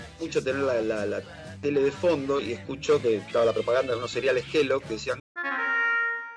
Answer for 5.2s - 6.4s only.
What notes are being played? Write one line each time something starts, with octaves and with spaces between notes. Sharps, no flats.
F4
C#4
C4
A#4